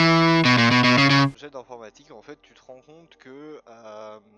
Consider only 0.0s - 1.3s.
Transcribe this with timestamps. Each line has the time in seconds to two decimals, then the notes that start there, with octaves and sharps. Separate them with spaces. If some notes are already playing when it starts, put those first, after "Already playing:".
Already playing: E3
0.45 B2
0.58 A#2
0.71 B2
0.84 B2
0.98 C#3
1.10 C#3